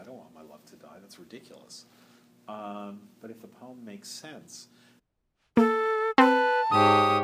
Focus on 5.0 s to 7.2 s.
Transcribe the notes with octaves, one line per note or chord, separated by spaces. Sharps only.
A#3 A4
C4 B4 A5
G#2 G4 C#5 D#6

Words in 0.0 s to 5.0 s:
I don't want my love to die. That's ridiculous. Um, but if the poem makes sense,